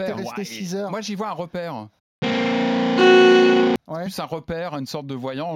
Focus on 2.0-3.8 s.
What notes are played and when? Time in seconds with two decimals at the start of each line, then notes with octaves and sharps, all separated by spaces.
2.23 A#3 C4
2.98 F#4